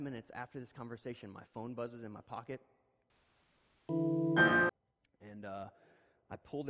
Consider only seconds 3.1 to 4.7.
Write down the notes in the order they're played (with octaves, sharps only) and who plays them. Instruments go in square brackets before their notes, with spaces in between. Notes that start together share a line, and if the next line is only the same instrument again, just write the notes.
[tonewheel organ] D3 E3 E4
[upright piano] A#1 F3 G6